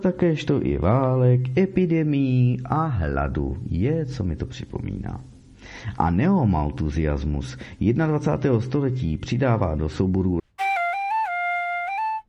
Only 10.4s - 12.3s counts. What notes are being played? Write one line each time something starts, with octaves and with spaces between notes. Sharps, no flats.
G5
F5
G5
A5
F5
G5
A5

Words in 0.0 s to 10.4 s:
také to i válek, epidemí a hladu je, co mi to připomíná. A neomaltuziasmus 21. století přidává do souboru